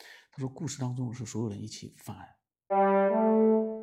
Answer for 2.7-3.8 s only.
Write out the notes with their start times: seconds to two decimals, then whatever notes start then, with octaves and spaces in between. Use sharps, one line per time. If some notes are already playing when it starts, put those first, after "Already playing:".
Already playing: G3
3.11 A3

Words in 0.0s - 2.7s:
他说，故事当中是所有人一起犯案，